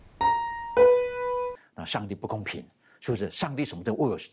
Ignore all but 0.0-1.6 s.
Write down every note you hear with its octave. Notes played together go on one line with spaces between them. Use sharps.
A#5
B4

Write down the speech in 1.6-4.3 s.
那上帝不公平。是不是上帝什么在为我